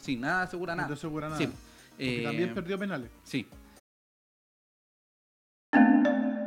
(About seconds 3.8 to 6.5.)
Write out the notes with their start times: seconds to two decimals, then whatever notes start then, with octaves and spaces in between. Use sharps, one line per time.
5.73 A3 B3 C4 D4
6.05 D5